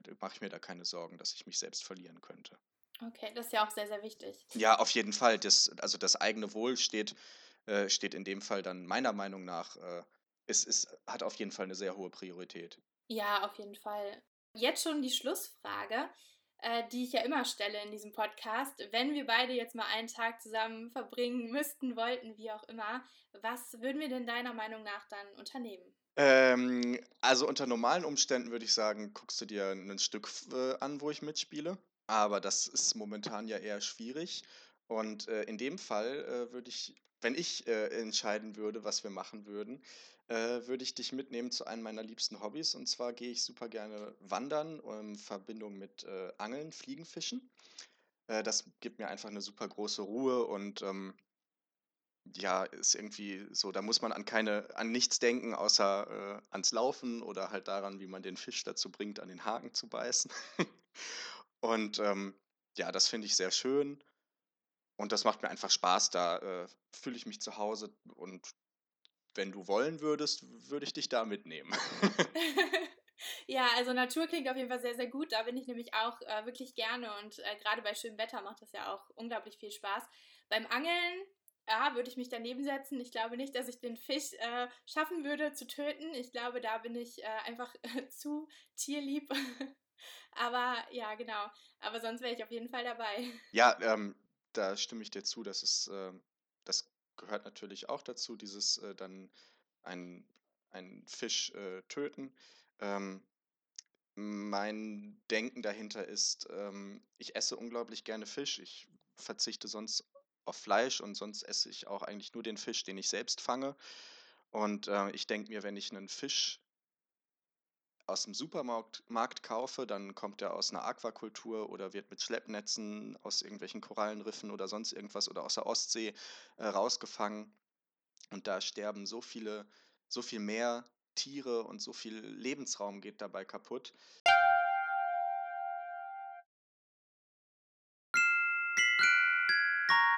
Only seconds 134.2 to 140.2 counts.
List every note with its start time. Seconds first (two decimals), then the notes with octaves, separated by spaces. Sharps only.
134.26 F5 G5
138.14 F6 C7 E7
138.77 B6 C7 F#7
138.99 F6 F#6 D7
139.49 G#6
139.89 A#5 C#6 A#6